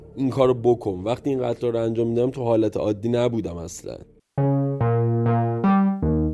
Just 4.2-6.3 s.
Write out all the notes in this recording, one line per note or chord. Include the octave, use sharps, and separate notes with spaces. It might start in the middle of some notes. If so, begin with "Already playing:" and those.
C#3
A#2
A#2
G3
D#2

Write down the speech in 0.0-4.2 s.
این کارو بکن. وقتی این قتل رو انجام میدم تو حالت عادی نبودم اصلا.